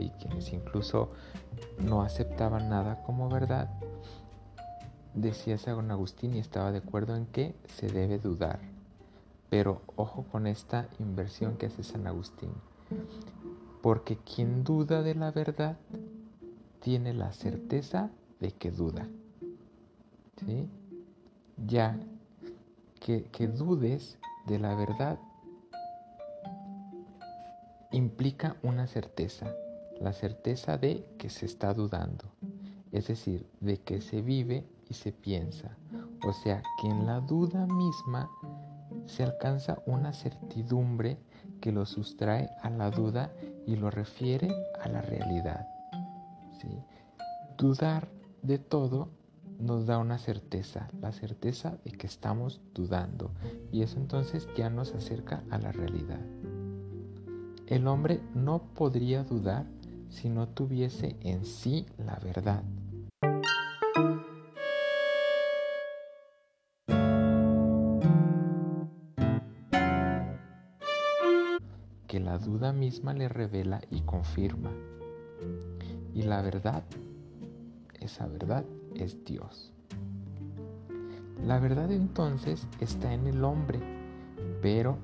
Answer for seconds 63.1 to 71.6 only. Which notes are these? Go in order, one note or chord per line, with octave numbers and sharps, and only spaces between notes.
D3 G4
A#5 F6 G6
A4
D#3 E4 D#6
C#5 D5
D2 G2 A3 C#5 F5
D#3 F3
A2 C3
E2 C3 F#3 C#4 E4 F4 F#5
D5
F4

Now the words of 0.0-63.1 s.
y quienes incluso no aceptaban nada como verdad, decía San Agustín y estaba de acuerdo en que se debe dudar. Pero ojo con esta inversión que hace San Agustín. Porque quien duda de la verdad tiene la certeza de que duda. ¿Sí? Ya que, que dudes de la verdad implica una certeza, la certeza de que se está dudando, es decir, de que se vive y se piensa. O sea, que en la duda misma se alcanza una certidumbre que lo sustrae a la duda y lo refiere a la realidad. Dudar de todo nos da una certeza, la certeza de que estamos dudando y eso entonces ya nos acerca a la realidad. El hombre no podría dudar si no tuviese en sí la verdad,